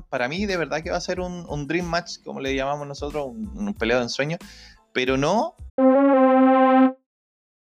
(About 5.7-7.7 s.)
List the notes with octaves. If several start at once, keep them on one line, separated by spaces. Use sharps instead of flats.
C4
C#4
C4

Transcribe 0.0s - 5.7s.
para mí de verdad que va a ser un, Dream Match, como le llamamos nosotros, un, un peleo de ensueño, pero no